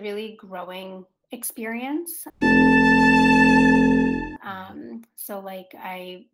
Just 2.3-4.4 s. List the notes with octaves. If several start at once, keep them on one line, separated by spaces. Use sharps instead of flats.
F1 A5